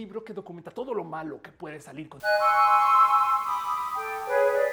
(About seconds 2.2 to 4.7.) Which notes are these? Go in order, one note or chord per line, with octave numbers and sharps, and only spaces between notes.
D#5 G#5 F#6
G#5 C6 C#6 E6
B5 D6 D#6
A4 G5
G#4 B4 C#5
D5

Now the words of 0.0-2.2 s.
libro que documenta todo lo malo que puede salir con